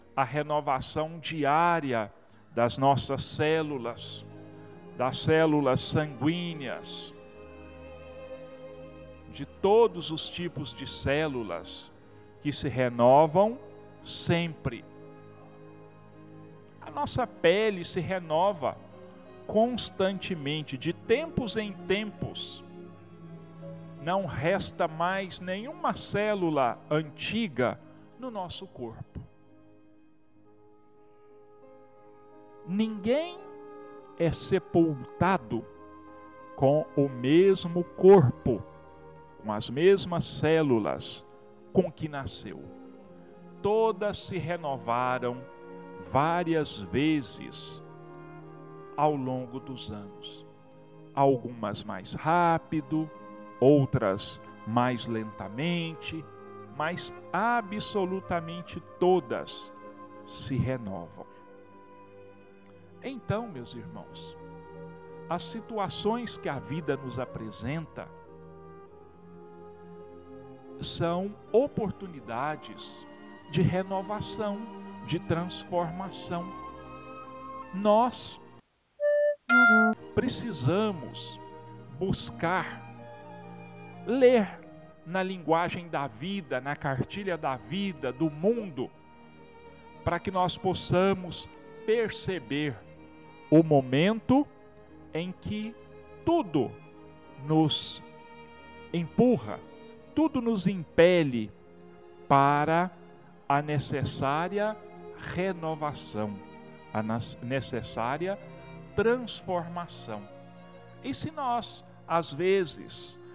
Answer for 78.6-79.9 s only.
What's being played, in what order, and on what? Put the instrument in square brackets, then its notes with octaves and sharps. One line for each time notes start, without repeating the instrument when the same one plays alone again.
[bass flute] D5
[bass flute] B3 [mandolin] F5
[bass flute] A3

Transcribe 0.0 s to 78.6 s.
a renovação diária das nossas células, das células sanguíneas, de todos os tipos de células que se renovam sempre. A nossa pele se renova constantemente, de tempos em tempos. Não resta mais nenhuma célula antiga no nosso corpo. Ninguém é sepultado com o mesmo corpo, com as mesmas células com que nasceu. Todas se renovaram várias vezes ao longo dos anos. Algumas mais rápido, outras mais lentamente, mas absolutamente todas se renovam. Então, meus irmãos, as situações que a vida nos apresenta são oportunidades de renovação, de transformação. Nós